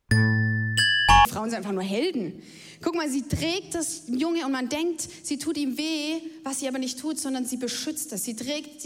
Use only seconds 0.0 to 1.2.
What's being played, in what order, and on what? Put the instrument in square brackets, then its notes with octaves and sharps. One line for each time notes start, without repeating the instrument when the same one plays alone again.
[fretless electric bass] A2 [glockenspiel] A6
[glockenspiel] G#6 A6 F#7
[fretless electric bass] F1 [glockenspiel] G#5 A#5 C#6